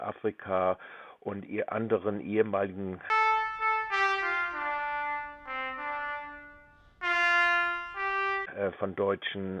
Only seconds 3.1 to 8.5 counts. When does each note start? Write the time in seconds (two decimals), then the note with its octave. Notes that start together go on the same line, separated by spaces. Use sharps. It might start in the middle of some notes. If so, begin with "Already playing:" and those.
Already playing: A4
3.60 A4
3.91 G4
4.22 F4
4.54 D4
5.47 C4
5.78 D4
7.03 F4
7.96 G4